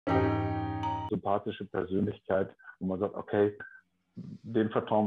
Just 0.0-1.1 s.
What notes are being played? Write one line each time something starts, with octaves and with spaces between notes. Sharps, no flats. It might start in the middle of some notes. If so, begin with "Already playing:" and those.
F2 G#2 E3 C#4 D#4 G4
A#5